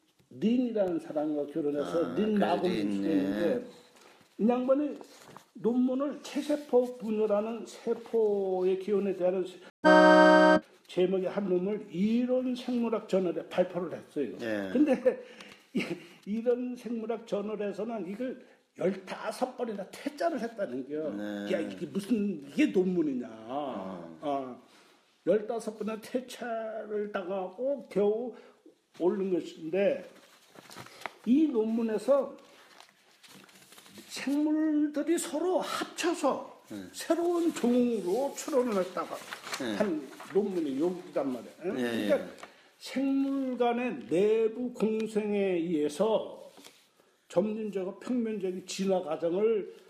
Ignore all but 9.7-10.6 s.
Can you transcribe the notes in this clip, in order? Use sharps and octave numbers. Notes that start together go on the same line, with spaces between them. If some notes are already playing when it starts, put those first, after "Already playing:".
F#3 D#4 G6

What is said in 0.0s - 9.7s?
린이라는 사람과 결혼해서 아, 린그 마글리스인데 린, 이 양반이 논문을 체세포 분열하는 세포의 기원에 대한